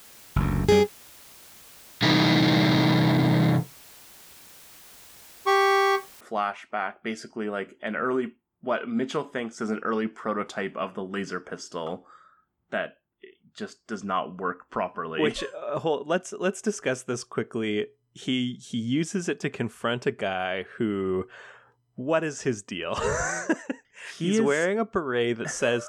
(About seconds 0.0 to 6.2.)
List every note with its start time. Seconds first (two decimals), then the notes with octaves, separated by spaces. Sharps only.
0.36 F#1 D2
0.69 F#2 G3 G#4
2.03 C3 E3 G3 A3 D#4
5.46 G4 C#6